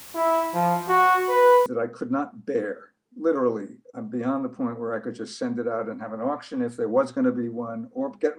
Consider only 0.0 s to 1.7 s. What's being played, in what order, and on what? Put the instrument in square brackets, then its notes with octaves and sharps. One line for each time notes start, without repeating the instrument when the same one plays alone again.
[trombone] E4
F3
F#4
B4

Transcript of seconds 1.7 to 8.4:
that I could not bear, literally, I'm beyond the point where I could just send it out and have an auction if there was going to be one, or get